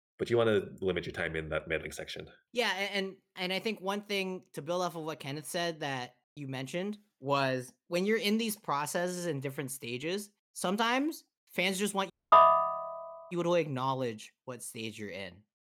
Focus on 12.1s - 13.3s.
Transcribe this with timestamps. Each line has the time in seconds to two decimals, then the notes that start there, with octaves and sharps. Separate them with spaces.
12.32 D#5 E5 F#5 B5 D6 D#6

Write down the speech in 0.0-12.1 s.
but you want to limit your time in that middling section. Yeah, and and I think one thing to build off of what Kenneth said that you mentioned was when you're in these processes in different stages, sometimes fans just want